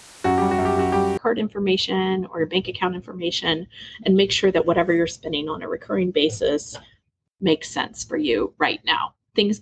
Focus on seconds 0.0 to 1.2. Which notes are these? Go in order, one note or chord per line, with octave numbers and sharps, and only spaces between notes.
F#2 F#4
G3 G4
F#4
F#2
G4
F#2 F#4
G3 G4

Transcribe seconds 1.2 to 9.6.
card information or your bank account information and make sure that whatever you're spending on a recurring basis makes sense for you right now. Things